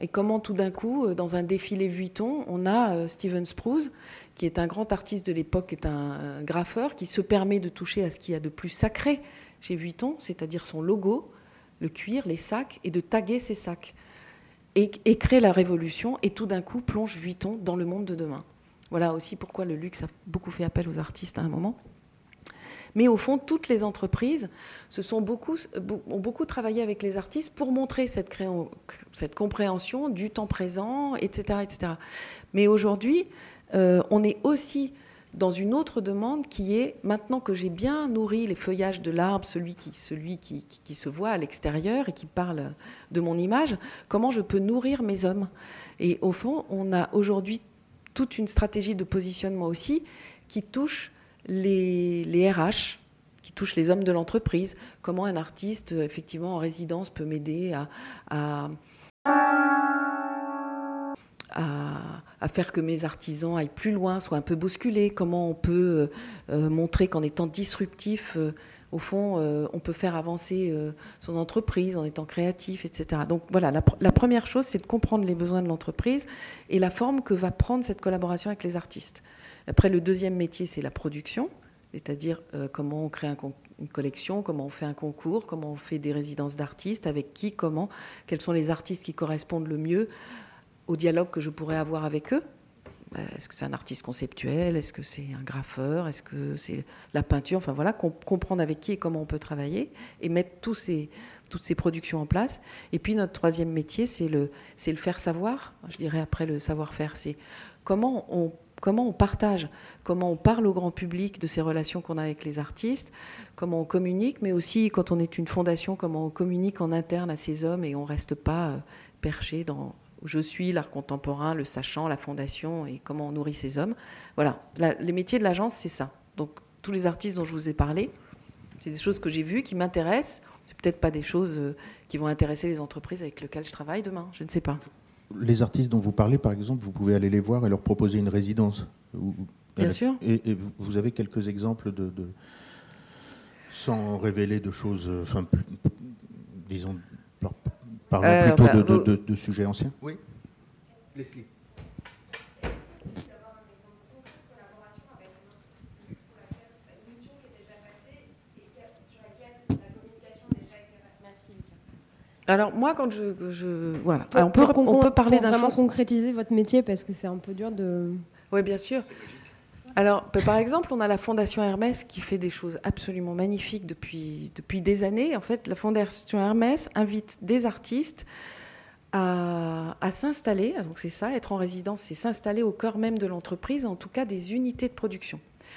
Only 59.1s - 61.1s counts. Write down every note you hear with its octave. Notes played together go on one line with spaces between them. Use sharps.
C#4 D4 G4 E5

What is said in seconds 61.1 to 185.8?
à, faire que mes artisans aillent plus loin, soient un peu bousculés, comment on peut euh, montrer qu'en étant disruptif, euh, au fond, euh, on peut faire avancer euh, son entreprise en étant créatif, etc. Donc voilà, la, première chose, c'est de comprendre les besoins de l'entreprise et la forme que va prendre cette collaboration avec les artistes. Après, le deuxième métier, c'est la production c'est-à-dire euh, comment on crée un une collection, comment on fait un concours, comment on fait des résidences d'artistes, avec qui, comment, quels sont les artistes qui correspondent le mieux au dialogue que je pourrais avoir avec eux. Est-ce que c'est un artiste conceptuel? Est-ce que c'est un graffeur? Est-ce que c'est la peinture? Enfin voilà, comp comprendre avec qui et comment on peut travailler et mettre tous ces, toutes ces productions en place. Et puis notre troisième métier, c'est le, le faire savoir. Je dirais après le savoir-faire, c'est comment on comment on partage, comment on parle au grand public de ces relations qu'on a avec les artistes, comment on communique, mais aussi quand on est une fondation, comment on communique en interne à ces hommes et on ne reste pas euh, perché dans je suis l'art contemporain, le sachant, la fondation et comment on nourrit ces hommes. Voilà, la, les métiers de l'agence, c'est ça. Donc tous les artistes dont je vous ai parlé, c'est des choses que j'ai vues, qui m'intéressent. C'est peut-être pas des choses euh, qui vont intéresser les entreprises avec lesquelles je travaille demain, je ne sais pas les artistes dont vous parlez, par exemple, vous pouvez aller les voir et leur proposer une résidence. Bien sûr. Et, et, vous avez quelques exemples de, de sans révéler de choses, enfin, plus, disons, parlons euh, plutôt bah, de, vous... de, de, sujets anciens. Oui. Leslie. Alors moi, quand je, je voilà, pour, on peut on peut parler d'un vraiment chose... concrétiser votre métier parce que c'est un peu dur de. Oui, bien sûr. Alors, par exemple, on a la Fondation Hermès qui fait des choses absolument magnifiques depuis des années. En fait, la Fondation Hermès invite des artistes à, s'installer. Donc c'est ça, être en résidence, c'est s'installer au cœur même de l'entreprise, en tout cas des unités de production